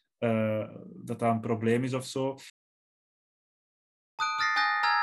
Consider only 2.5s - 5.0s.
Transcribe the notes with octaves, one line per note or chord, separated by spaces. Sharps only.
A5 D#6 F#6 D7
D#6 F6 A6 A#6 C7
G#5 D#6 F#6 G6 A#6
G#5 A#5 E6 F6 G#6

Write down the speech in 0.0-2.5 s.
eh, dat dat een probleem is of zo.